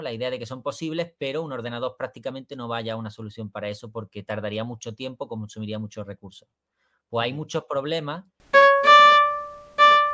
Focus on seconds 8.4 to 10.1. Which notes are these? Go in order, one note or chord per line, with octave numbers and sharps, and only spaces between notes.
C#5
D5
D5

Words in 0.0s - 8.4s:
La idea de que son posibles, pero un ordenador prácticamente no vaya a una solución para eso porque tardaría mucho tiempo, consumiría muchos recursos. Pues hay muchos problemas,